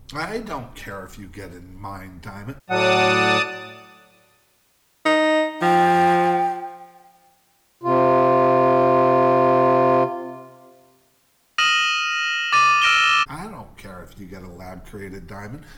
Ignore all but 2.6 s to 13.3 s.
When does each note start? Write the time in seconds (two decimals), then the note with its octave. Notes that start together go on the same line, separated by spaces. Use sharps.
2.70 A2 F#3 D5 F#5 A5 D#6
5.06 D#4
5.62 F3 G5
7.83 C3 F4
11.58 D#6 F6 A#6 D#7 E7 F#7
12.52 D6 A6 D#7
12.82 E6 F6 A#6 D7 E7 G7
13.02 E7